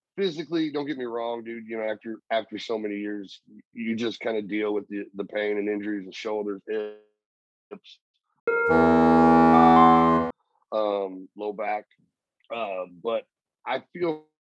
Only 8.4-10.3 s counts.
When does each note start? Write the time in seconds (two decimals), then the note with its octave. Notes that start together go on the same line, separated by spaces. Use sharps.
8.47 A#4
8.69 E2 E3
9.53 F#5 D6
9.76 C6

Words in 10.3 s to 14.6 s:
um, low back. Uh, but I feel